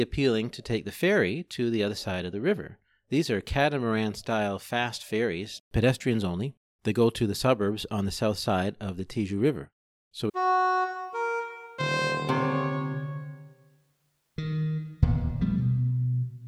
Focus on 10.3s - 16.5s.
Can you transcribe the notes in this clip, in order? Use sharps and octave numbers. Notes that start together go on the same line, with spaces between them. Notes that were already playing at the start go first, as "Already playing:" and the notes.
F#4
A#4
D#1 D3 C5
C3 C#5
D#3
D1 D#2 A#2 B3
F3 G3 A3 B3
B2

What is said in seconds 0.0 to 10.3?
appealing to take the ferry to the other side of the river. These are catamaran style fast ferries, pedestrians only. They go to the suburbs on the south side of the Tejo River. So